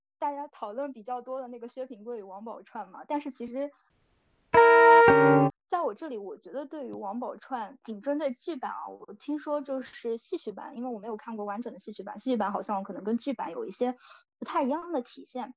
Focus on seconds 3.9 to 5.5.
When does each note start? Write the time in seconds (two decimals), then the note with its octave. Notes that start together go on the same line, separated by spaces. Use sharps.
4.54 E4 A#4 A#5
5.08 D3 C#4 G4